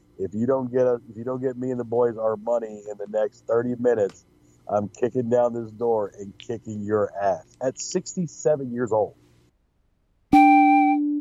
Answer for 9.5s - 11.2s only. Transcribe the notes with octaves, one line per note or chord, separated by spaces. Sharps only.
D4 G5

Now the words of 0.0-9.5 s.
if you don't get us, if you don't get me and the boys our money in the next 30 minutes, I'm kicking down this door and kicking your ass." At 67 years old,